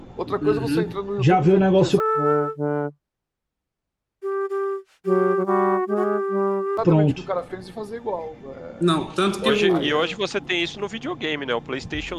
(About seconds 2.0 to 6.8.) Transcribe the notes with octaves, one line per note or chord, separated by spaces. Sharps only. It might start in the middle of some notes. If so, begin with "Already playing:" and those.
Already playing: A4
D3
D3
G4
G4
F#3 G4
F#3
G3 F#4
G#3 G4
F#4
G4
G3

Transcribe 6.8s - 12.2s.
pronto. O que o cara fez e fazer igual. É... Não, tanto que. Hoje, eu... E hoje você tem isso no videogame, né? O PlayStation